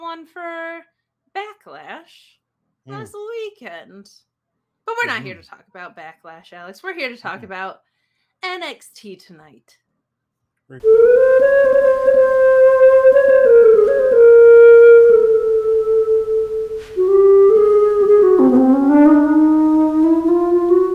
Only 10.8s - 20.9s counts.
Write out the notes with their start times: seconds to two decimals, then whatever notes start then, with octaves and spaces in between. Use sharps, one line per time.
10.84 A4
10.95 A#4
11.05 B4
11.17 C5
11.41 C#5
11.65 C5
11.74 C#5
11.83 C5
12.07 C#5
12.15 C5
13.13 C#5
13.29 C5
13.46 A#4
13.63 A4
13.75 G#4
13.88 C#5
13.99 C5
14.12 A#4
15.11 A4
16.97 F#4
17.08 G4
17.50 A4
17.57 G#4
18.02 G4
18.07 G#4
18.23 F#4
18.39 C4
18.51 B3
18.56 C4
18.73 C#4
18.89 D4
19.06 D#4
19.14 D4
19.24 D#4
20.04 E4
20.24 E4
20.28 F4
20.54 F4
20.70 F#4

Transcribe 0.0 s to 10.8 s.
one for Backlash Mm. last weekend. But we're not here Mhm. to talk about Backlash, Alex. We're here to talk Mhm. about NXT tonight. We're